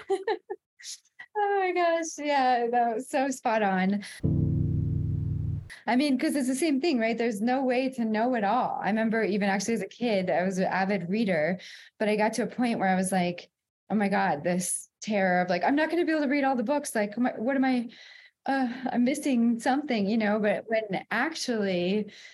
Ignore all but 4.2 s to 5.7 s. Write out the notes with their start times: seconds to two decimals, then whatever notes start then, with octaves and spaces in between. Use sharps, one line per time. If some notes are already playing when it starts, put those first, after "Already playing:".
4.23 A1 F2 A2 D3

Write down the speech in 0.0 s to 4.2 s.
Oh my gosh. Yeah, that was so spot on.